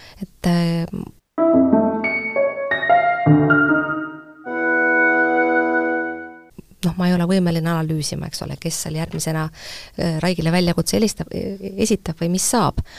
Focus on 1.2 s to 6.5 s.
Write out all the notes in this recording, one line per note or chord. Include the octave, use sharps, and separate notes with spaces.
E4
F2
A3
C#7
C#5
A#6
F5
D2
F6
D#4
E2 B3 E4 F#5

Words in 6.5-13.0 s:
noh, ma ei ole võimeline analüüsima, eks ole, kes seal järgmisena eh, Raigile väljakutse helistab, esitab või mis saab,